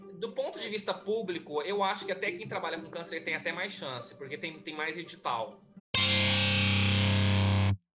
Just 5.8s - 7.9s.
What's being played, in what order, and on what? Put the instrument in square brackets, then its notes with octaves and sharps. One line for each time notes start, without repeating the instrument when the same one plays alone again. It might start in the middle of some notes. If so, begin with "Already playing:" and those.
[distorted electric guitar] G2 C5